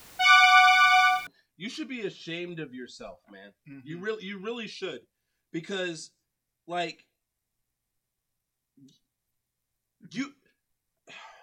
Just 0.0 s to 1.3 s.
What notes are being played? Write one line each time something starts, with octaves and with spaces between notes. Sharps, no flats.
F#5 D6